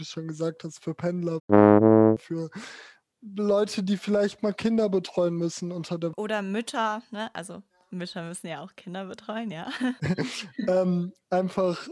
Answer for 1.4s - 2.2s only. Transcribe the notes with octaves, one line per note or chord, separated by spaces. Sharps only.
G#2
A2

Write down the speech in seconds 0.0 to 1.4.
du schon gesagt hast, für Pendler,